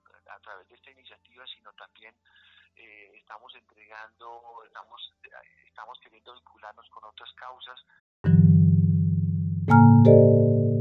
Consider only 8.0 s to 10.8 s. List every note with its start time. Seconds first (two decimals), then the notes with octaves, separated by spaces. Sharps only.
8.24 G2 D3 E3 F#3
9.68 A2 C#3 A#3 G#5 A#5 F6
10.05 G4 A4 C5 D5 D#5